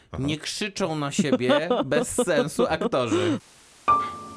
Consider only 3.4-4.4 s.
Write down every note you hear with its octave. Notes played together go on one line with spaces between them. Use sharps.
D6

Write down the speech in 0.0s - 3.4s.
nie krzyczą na siebie bez sensu aktorzy.